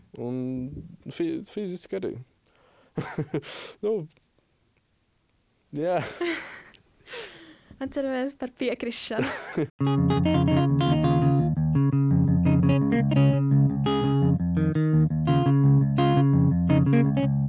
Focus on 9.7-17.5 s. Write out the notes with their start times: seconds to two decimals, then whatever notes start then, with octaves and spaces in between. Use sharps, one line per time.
9.81 C#3
9.87 G#4
9.98 F2
10.10 G#4
10.16 F2
10.25 D#4
10.34 C#3 F4
10.48 C#3 D#4
10.57 F4
10.70 D#2
10.81 F4
10.86 D#2
10.92 D#4
11.04 C#3 F4
11.22 C#3
11.39 D#2
11.57 D#2
11.75 C#3
11.93 C#3
12.11 F2
12.28 F2
12.45 C#3 D#4
12.63 C#3
12.69 C#4
12.81 C#2
12.92 A#3
12.99 C#2
13.11 D#4
13.16 C#3 C#4
13.33 C#3
13.51 C#2
13.70 C#2
13.86 C#3 G#4
14.04 C#3
14.22 F2
14.40 F2
14.57 D#3
14.75 D#3
14.93 D#2
15.10 D#2
15.27 C#3 F4
15.46 C#3
15.64 C#2
15.81 C#2
15.98 C#3 F4
16.17 C#3
16.33 F2
16.51 F2
16.69 C#3 D#4
16.86 C#3
16.93 A#3
17.05 C#2
17.17 C#4
17.23 C#2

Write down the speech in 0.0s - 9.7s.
un fi fiziski arī. nu, jā, Atceramies par piekrišanu.